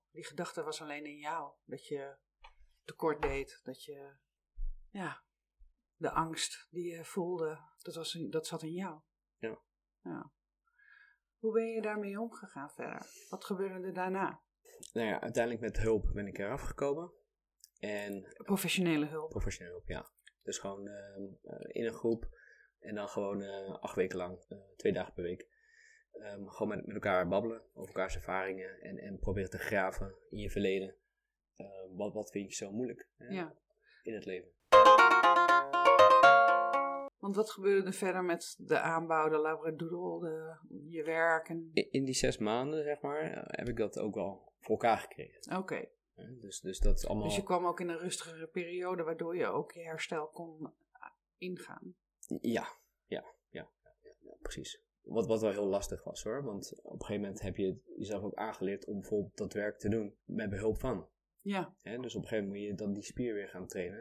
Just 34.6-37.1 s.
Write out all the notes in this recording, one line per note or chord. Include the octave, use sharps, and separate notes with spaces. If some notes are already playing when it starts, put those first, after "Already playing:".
A#3 C5 D#5
G#4 C5
F4 F#4 A#4
F#4 A#4
F3 F4 G#4
F4
C#3 F4
F4
A#4 C#5
F3 C5 D#5
C5 D#5
A#3 C#5 F5
F3
C#4